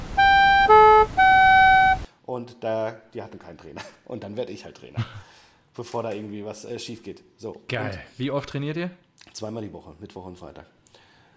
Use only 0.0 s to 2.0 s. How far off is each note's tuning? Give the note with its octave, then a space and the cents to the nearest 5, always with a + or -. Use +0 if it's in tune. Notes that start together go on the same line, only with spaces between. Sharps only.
G5 +10
A4 -35
F#5 +45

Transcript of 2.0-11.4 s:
Und da, die hatten keinen Trainer. Und dann werde ich halt Trainer. bevor da irgendwie was äh, schief geht. So. Geil. Wie oft trainiert ihr? Zweimal die Woche, Mittwoch und Freitag.